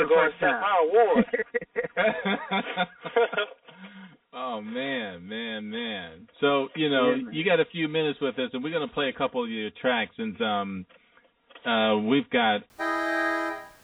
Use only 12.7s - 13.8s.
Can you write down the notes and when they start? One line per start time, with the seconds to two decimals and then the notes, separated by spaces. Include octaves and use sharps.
12.79 E4 G#4 D#5 G5